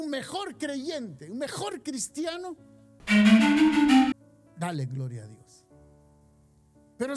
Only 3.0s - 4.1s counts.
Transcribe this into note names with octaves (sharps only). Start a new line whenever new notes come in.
G#3
A3
D4
D#4
D4
C4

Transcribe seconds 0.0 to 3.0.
un mejor creyente, un mejor cristiano,